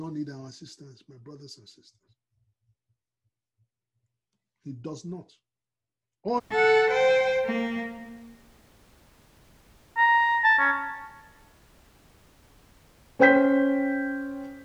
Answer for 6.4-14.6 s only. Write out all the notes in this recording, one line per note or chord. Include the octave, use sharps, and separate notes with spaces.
A4 F#5
C5 G5
A#3
A#5
A5
C#4
C#4 C5 G5 G6 B6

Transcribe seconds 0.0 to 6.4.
not need our assistance, my brothers and sisters. He does not. All